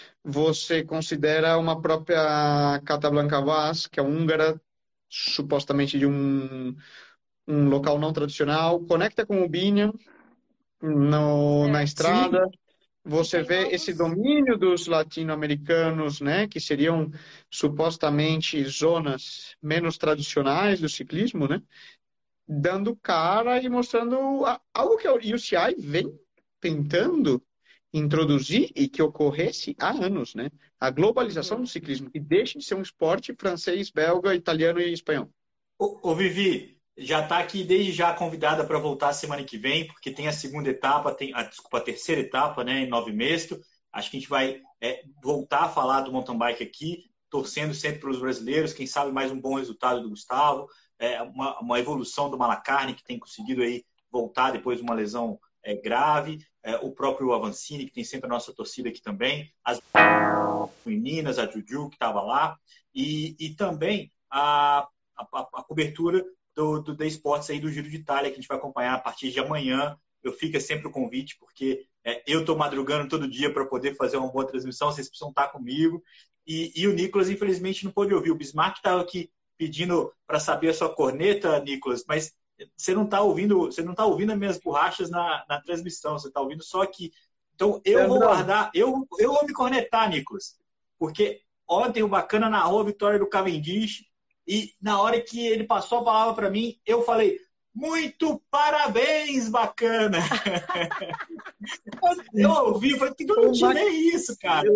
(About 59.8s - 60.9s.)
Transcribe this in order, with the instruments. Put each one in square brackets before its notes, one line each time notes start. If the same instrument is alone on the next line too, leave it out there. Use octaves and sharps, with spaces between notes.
[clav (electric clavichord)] G#2 E3 F3 B3 D#5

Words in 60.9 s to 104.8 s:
meninas, a Juju, que estava lá, e, e também a, a, a cobertura do, do The Sports aí do Giro de Itália, que a gente vai acompanhar a partir de amanhã. Eu fico sempre o convite, porque é, eu estou madrugando todo dia para poder fazer uma boa transmissão, vocês precisam estar comigo. E, e o Nicolas, infelizmente, não pôde ouvir. O Bismarck estava aqui pedindo para saber a sua corneta, Nicolas, mas você não está ouvindo, você não tá ouvindo as minhas borrachas na, na transmissão, você está ouvindo só aqui. Então eu é vou guardar, eu, eu vou me cornetar, Nicolas, porque ontem o bacana narrou a vitória do Cavendish, e na hora que ele passou a palavra para mim, eu falei: muito parabéns, bacana! eu ouvi, falei, que eu não tirei isso, cara.